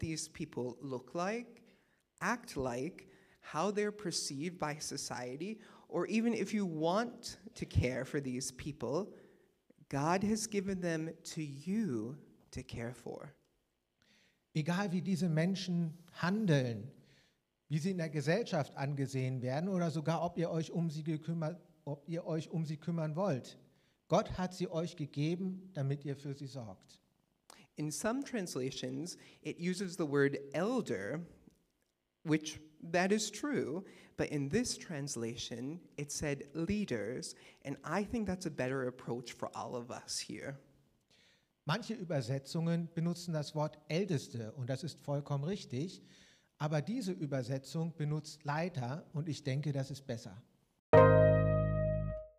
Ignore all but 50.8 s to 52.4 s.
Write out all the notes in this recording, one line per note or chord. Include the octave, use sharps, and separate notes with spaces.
G#1 A#4 C5 D#5